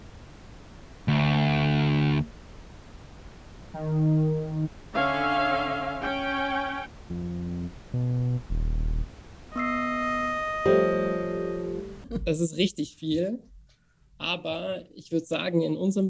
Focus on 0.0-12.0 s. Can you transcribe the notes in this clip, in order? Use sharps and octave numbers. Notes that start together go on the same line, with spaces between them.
D2
D#3
D3 C#4 E5 F5
C#4 G5
F2
B2
D#1
B3 D#5 E6 C7
F3 G3 A3 C#5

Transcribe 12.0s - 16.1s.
das ist richtig viel. Aber ich würde sagen, in unserem